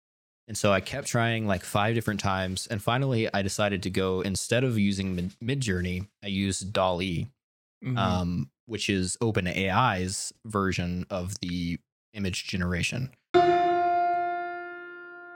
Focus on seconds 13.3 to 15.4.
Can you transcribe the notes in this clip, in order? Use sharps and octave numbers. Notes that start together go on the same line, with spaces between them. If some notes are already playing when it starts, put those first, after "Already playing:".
F4